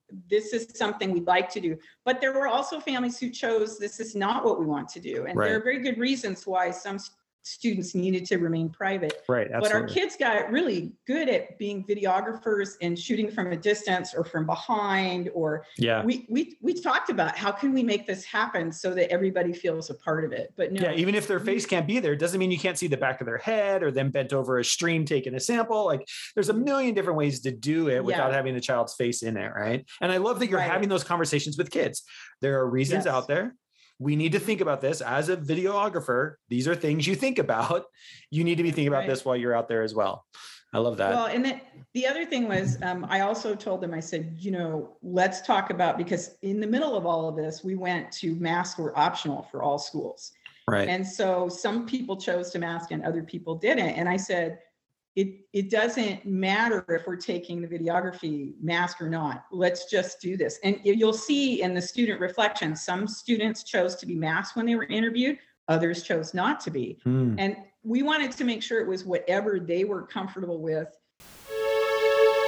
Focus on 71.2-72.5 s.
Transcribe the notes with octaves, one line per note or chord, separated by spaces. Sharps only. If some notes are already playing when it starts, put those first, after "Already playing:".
A4 C#5